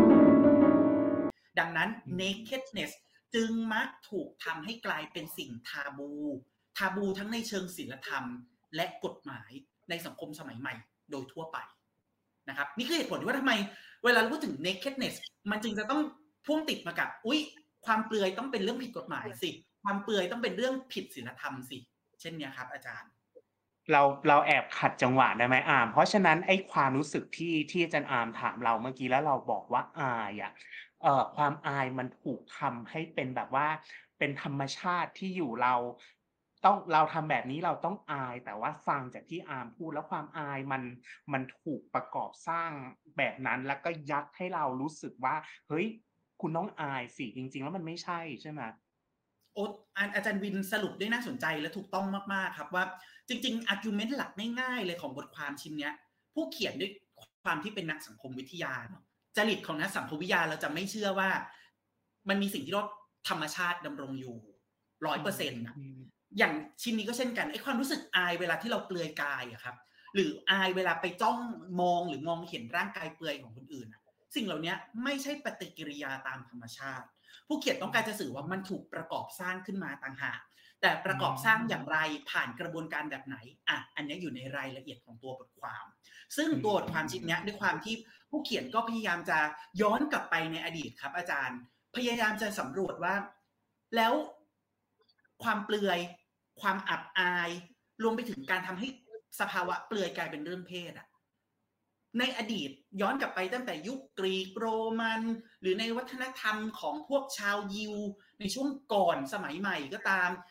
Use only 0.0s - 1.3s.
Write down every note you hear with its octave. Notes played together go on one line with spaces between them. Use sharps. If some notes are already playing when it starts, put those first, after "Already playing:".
Already playing: A#2 F#3 A3 D4 E4
C#4 D#4
D4
C#4
D4
C#4 D#4